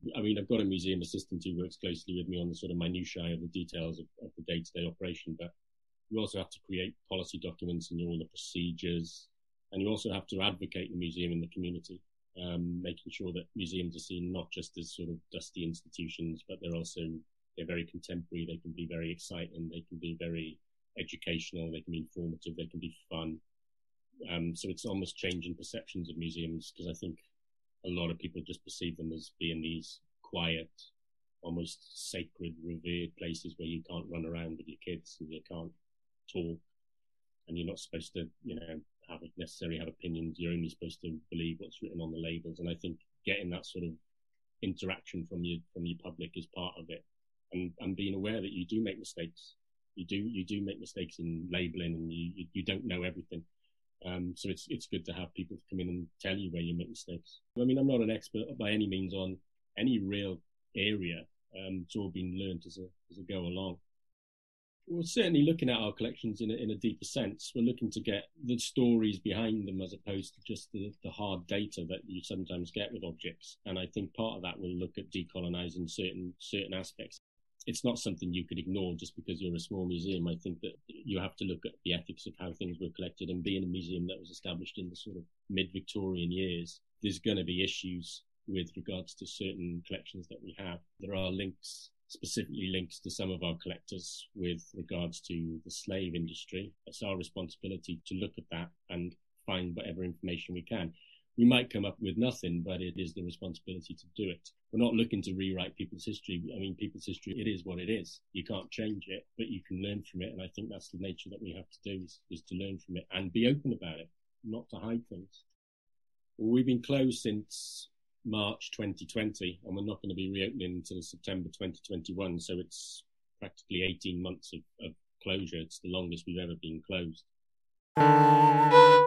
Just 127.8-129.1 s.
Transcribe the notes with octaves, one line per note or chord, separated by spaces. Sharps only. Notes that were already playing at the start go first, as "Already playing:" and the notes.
D3 D#3 A5
B4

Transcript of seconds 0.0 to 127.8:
I mean, I've got a museum assistant who works closely with me on the sort of minutiae of the details of, of the day to day operation, but you also have to create policy documents and all the procedures. And you also have to advocate the museum in the community, um, making sure that museums are seen not just as sort of dusty institutions, but they're also they're very contemporary. They can be very exciting. They can be very educational. They can be informative. They can be fun. Um, so it's almost changing perceptions of museums because I think a lot of people just perceive them as being these quiet, almost sacred, revered places where you can't run around with your kids and you can't talk and you're not supposed to, you know, have necessarily have opinions. You're only supposed to believe what's written on the labels. And I think getting that sort of interaction from your from your public is part of it and, and being aware that you do make mistakes. You do, you do make mistakes in labeling and you, you, you don't know everything. Um, so it's, it's good to have people come in and tell you where you make mistakes. I mean, I'm not an expert by any means on any real area. Um, it's all been learned as a, as a go along. We're certainly looking at our collections in a, in a deeper sense. We're looking to get the stories behind them as opposed to just the, the hard data that you sometimes get with objects. And I think part of that will look at decolonizing certain, certain aspects it's not something you could ignore just because you're a small museum. I think that you have to look at the ethics of how things were collected and being a museum that was established in the sort of mid Victorian years, there's going to be issues with regards to certain collections that we have. There are links, specifically links to some of our collectors with regards to the slave industry. It's our responsibility to look at that and find whatever information we can we might come up with nothing, but it is the responsibility to do it. We're not looking to rewrite people's history. I mean, people's history, it is what it is. You can't change it, but you can learn from it. And I think that's the nature that we have to do is, is to learn from it and be open about it, not to hide things. Well, we've been closed since March 2020 and we're not going to be reopening until September 2021. So it's practically 18 months of, of closure. It's the longest we've ever been closed.